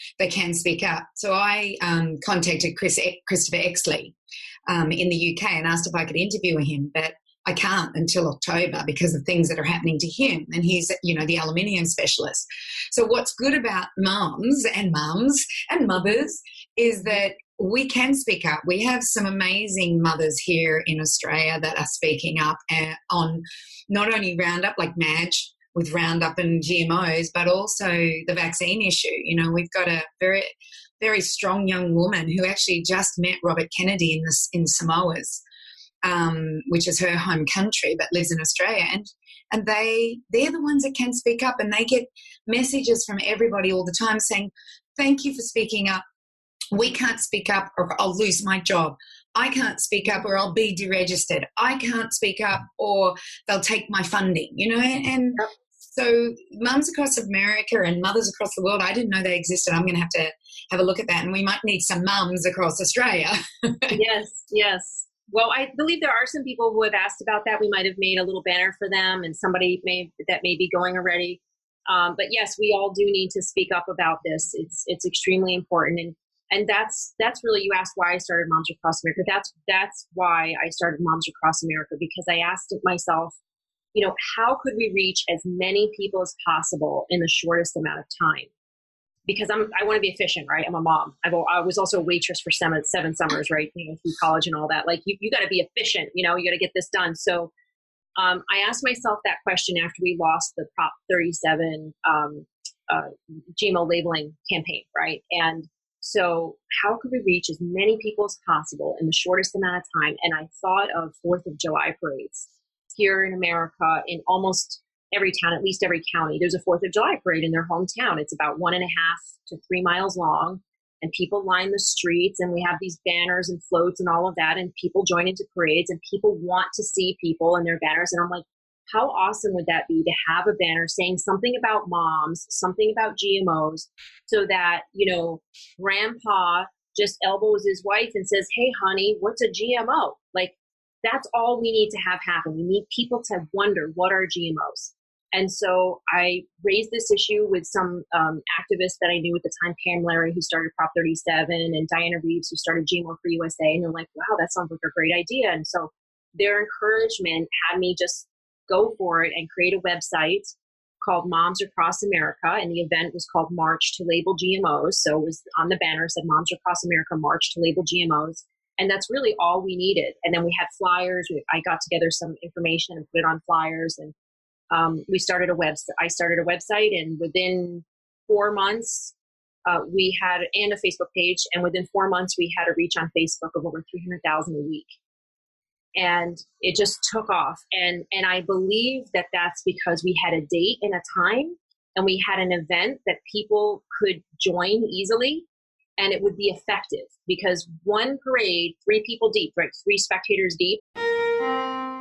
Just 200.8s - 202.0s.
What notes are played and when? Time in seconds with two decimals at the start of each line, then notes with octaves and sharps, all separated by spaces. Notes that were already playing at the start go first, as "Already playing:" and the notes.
200.96 A#4
201.39 C4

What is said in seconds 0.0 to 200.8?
They can speak up. So I um, contacted Chris Christopher Exley um, in the UK and asked if I could interview him, but I can't until October because of things that are happening to him. And he's, you know, the aluminium specialist. So what's good about mums and mums and mothers is that we can speak up. We have some amazing mothers here in Australia that are speaking up uh, on not only Roundup, like Madge with Roundup and GMOs, but also the vaccine issue. You know, we've got a very, very strong young woman who actually just met Robert Kennedy in the, in Samoa's um, which is her home country, but lives in Australia, and and they they're the ones that can speak up, and they get messages from everybody all the time saying, "Thank you for speaking up. We can't speak up, or I'll lose my job. I can't speak up, or I'll be deregistered. I can't speak up, or they'll take my funding." You know, and. So, mums across America and mothers across the world, I didn't know they existed. I'm going to have to have a look at that. And we might need some mums across Australia. yes, yes. Well, I believe there are some people who have asked about that. We might have made a little banner for them, and somebody may that may be going already. Um, but yes, we all do need to speak up about this. It's it's extremely important, and and that's that's really you asked why I started Moms Across America. That's that's why I started Moms Across America because I asked it myself, you know, how could we reach as many people as possible in the shortest amount of time? because I'm I want to be efficient, right? I'm a mom. I've, I was also a waitress for seven, seven summers, right? You know, through college and all that. Like you, you got to be efficient. You know, you got to get this done. So um, I asked myself that question after we lost the Prop 37 um, uh, GMO labeling campaign, right? And so how could we reach as many people as possible in the shortest amount of time? And I thought of Fourth of July parades here in America in almost every town, at least every county, there's a Fourth of July parade in their hometown. It's about one and a half to three miles long, and people line the streets, and we have these banners and floats and all of that, and people join into parades, and people want to see people and their banners. And I'm like, how awesome would that be to have a banner saying something about moms, something about GMOs, so that, you know, grandpa just elbows his wife and says, Hey, honey, what's a GMO? That's all we need to have happen. We need people to wonder what are GMOs. And so I raised this issue with some um, activists that I knew at the time, Pamm Larry, who started Prop 37, and Diana Reeves, who started GMO for USA. And they're like, wow, that sounds like a great idea. And so their encouragement had me just go for it and create a website called Moms Across America. And the event was called March to Label GMOs. So it was on the banner said Moms Across America March to Label GMOs. And that's really all we needed. And then we had flyers. I got together some information and put it on flyers and um, we started a website. I started a website, and within four months, uh, we had and a Facebook page, and within four months, we had a reach on Facebook of over three hundred thousand a week, and it just took off. and And I believe that that's because we had a date and a time, and we had an event that people could join easily, and it would be effective because one parade, three people deep, right, three spectators deep